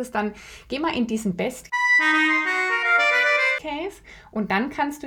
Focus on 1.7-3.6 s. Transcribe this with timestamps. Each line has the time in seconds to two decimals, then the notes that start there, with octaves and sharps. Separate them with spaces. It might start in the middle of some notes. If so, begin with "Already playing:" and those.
1.73 B5
2.00 D#4
2.13 D#4
2.29 C6
2.46 F#4
2.71 A#4
2.84 F5
2.99 D5
3.12 B4
3.25 D5
3.38 C5